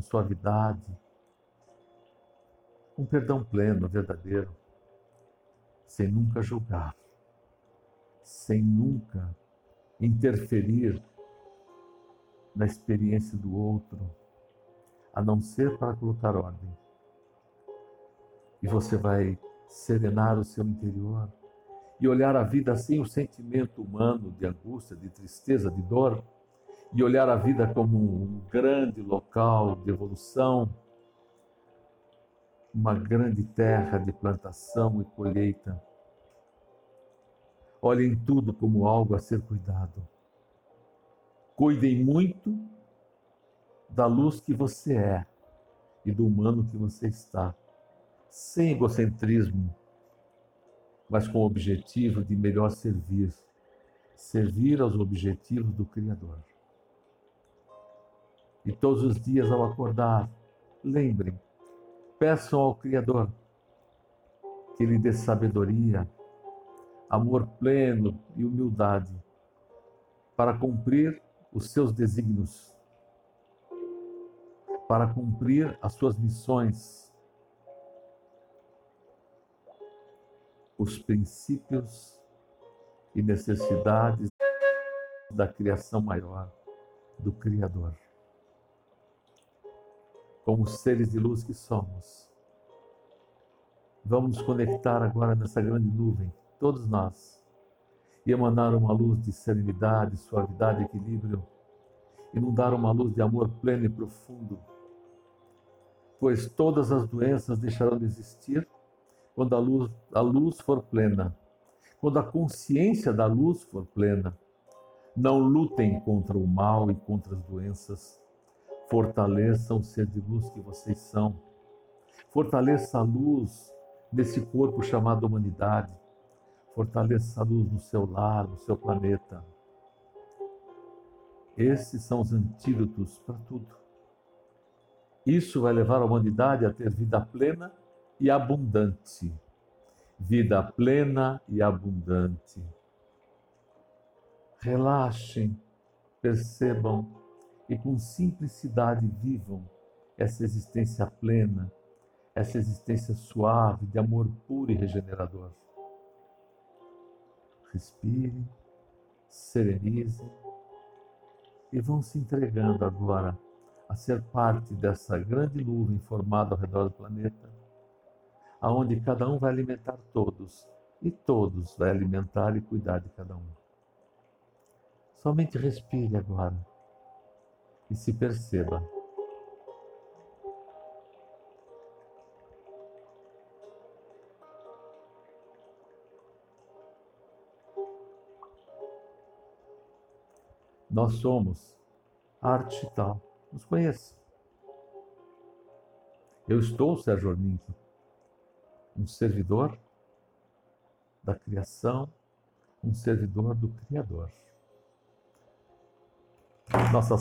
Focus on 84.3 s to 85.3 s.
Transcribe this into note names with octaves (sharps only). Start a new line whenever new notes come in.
C#5
C#5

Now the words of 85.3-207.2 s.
da criação maior do Criador. Como seres de luz que somos, vamos conectar agora nessa grande nuvem, todos nós, e emanar uma luz de serenidade, suavidade, equilíbrio inundar uma luz de amor pleno e profundo, pois todas as doenças deixarão de existir quando a luz, a luz for plena, quando a consciência da luz for plena. Não lutem contra o mal e contra as doenças. Fortaleçam o ser de luz que vocês são. Fortaleça a luz desse corpo chamado humanidade. Fortaleça a luz no seu lar, no seu planeta. Esses são os antídotos para tudo. Isso vai levar a humanidade a ter vida plena e abundante. Vida plena e abundante. Relaxem, percebam e com simplicidade vivam essa existência plena, essa existência suave de amor puro e regenerador. Respire, serenize e vão se entregando agora a ser parte dessa grande nuvem formada ao redor do planeta, aonde cada um vai alimentar todos e todos vai alimentar e cuidar de cada um. Somente respire agora e se perceba. Nós somos arte tal. Nos conheça. Eu estou, Sérgio Orninho, um servidor da criação, um servidor do Criador. Nossas